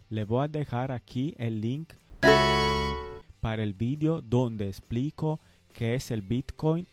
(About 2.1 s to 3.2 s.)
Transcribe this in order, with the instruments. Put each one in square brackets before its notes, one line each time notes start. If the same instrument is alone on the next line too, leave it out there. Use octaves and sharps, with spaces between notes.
[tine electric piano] C#2 [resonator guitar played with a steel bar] C#4 F#4 A4 [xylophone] E5 G#6 [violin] B5 C#6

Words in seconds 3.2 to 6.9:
para el vídeo donde explico qué es el Bitcoin